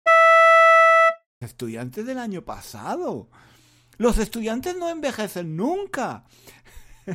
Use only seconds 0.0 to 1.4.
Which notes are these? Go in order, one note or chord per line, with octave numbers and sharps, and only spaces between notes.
E5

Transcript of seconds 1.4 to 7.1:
estudiantes del año pasado. Los estudiantes no envejecen nunca.